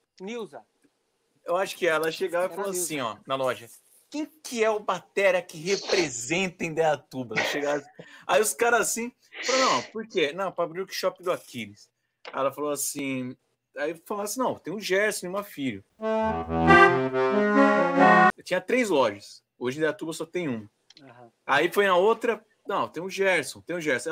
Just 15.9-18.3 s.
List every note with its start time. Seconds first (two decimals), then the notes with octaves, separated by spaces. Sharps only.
16.01 A3
16.23 E2
16.45 E2
16.67 F3 G4
16.88 C3
17.11 C3
17.32 G#3
17.55 C#4
17.76 F3
17.98 G#3 F#4